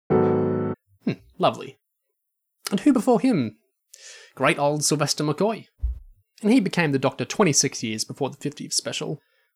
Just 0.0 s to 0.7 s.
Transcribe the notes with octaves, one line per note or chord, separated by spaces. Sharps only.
G#2 D#3 F#3 B3 F#4 A4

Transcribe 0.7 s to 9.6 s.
Hmm, lovely. And who before him? Great old Sylvester McCoy. And he became the Doctor 26 years before the 50th special.